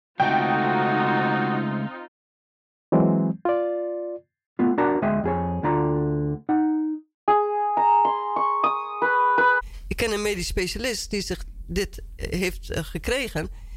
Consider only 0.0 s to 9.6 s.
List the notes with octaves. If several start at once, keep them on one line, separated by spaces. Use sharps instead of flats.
C#2 A3 C4 D#4 F4 F#4 G5
E3 F#3 G#3 C4
F4 D5
A3 B3 F4
D4 F#4 A#4 D5 A5 A#5
D2 G#3 D#5 E5 G5
F2 G#4 C#5
D2 D3 F4 D5 A#5
D#4 F#5
G#4
A#5
C6
C#6
D#6
B4
B4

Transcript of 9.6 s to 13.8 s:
Ik ken een medisch specialist die zich dit heeft eh, gekregen.